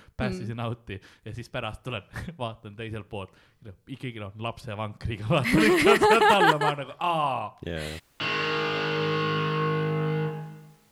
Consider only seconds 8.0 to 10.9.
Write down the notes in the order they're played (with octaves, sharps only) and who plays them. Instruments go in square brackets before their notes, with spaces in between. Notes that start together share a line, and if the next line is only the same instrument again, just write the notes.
[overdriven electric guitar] D#3 G#3